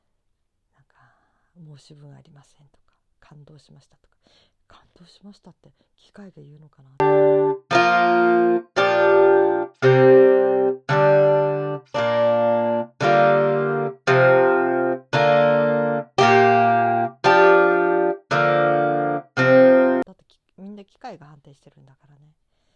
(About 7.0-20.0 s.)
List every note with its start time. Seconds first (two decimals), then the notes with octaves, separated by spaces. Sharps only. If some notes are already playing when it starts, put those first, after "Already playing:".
Already playing: D3 D4 G4
7.71 F3 A#3 F4
8.76 A#2 F3 D4 G4
9.82 C3 G3 C4
10.89 D3 G3 D4
11.94 A#2 A#3 D4
13.01 D3 G3 A#3 F4
14.07 C3 F3 C4
15.13 D3 A#3 F4
16.18 A#2 A#3 G4
17.24 F3 D4 G4
18.31 D3 F3 A#3
19.37 C3 F3 C4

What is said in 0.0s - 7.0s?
なんか申し分ありませんとか感動しましたとか。感動しましたって機械が言うのかな。